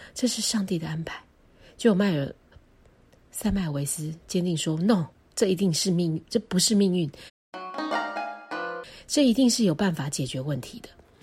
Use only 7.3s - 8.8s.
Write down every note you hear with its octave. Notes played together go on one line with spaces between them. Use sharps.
F#3
C#4 D#4
D5 F5 F#5 A#5
F5 G#5
F3 B4 D5